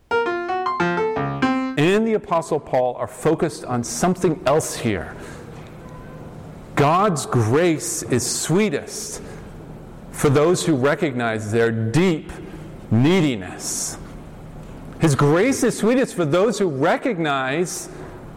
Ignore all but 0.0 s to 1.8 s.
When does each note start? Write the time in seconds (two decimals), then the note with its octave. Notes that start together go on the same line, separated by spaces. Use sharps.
0.11 A#4
0.26 F4
0.48 F#4
0.66 C6
0.80 F3
0.97 A4
1.16 C#2
1.42 C4